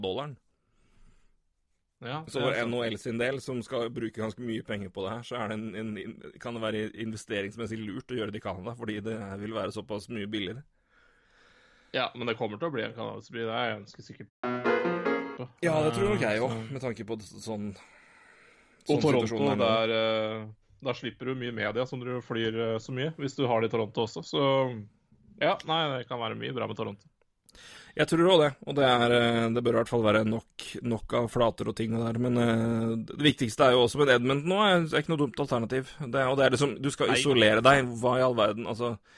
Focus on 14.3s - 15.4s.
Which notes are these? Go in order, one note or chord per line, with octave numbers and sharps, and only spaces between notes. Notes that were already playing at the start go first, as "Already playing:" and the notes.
B2
A#3 F4 G#4 B4
F3
A#3 C#4 G#4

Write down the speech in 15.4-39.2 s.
på. Ja, det tror nok jeg òg, med tanke på sånn og Toronto, der, eh, der, slipper du mye media som du flyr eh, så mye, hvis du har det i Toronto også. Så ja, nei, det kan være mye bra med Toronto. Jeg tror òg det, og det, er, eh, det, bør i hvert fall være nok, nok, av flater og ting der. Men det viktigste er jo også med Edmund nå, er, er ikke noe dumt alternativ. Det, og det er liksom, du skal isolere deg. Hva i all verden Altså,